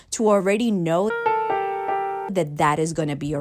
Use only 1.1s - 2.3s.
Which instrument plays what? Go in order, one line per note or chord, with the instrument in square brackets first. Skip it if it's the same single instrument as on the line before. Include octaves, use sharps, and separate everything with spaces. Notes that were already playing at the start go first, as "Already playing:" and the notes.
Already playing: [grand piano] A#4
A4
G4
G4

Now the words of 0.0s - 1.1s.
to already know